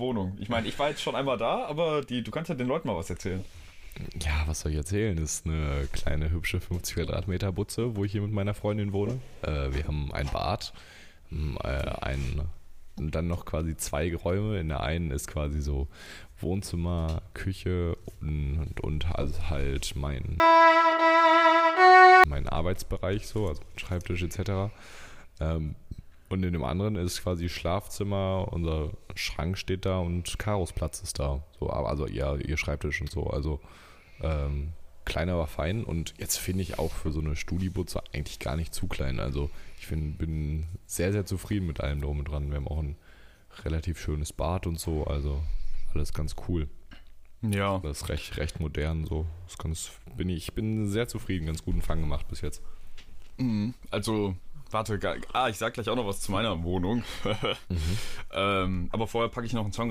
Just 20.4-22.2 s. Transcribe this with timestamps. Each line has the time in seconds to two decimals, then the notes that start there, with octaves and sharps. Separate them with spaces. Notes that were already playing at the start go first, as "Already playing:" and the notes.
Already playing: E4
21.00 E4
21.77 F#4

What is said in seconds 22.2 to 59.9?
mein Arbeitsbereich, so, also Schreibtisch etc. Ähm, und in dem anderen ist quasi Schlafzimmer, unser Schrank steht da und Karos Platz ist da. So, also ja, ihr Schreibtisch und so. Also ähm, klein, aber fein. Und jetzt finde ich auch für so eine Studibutze eigentlich gar nicht zu klein. Also ich find, bin sehr, sehr zufrieden mit allem drum und dran. Wir haben auch ein relativ schönes Bad und so. Also alles ganz cool. Ja. Das ist recht, recht modern so. Das ganz, bin ich, ich bin sehr zufrieden, ganz guten Fang gemacht bis jetzt. Mhm. Also Warte, ah, ich sag gleich auch noch was zu meiner Wohnung. mhm. ähm, aber vorher packe ich noch einen Song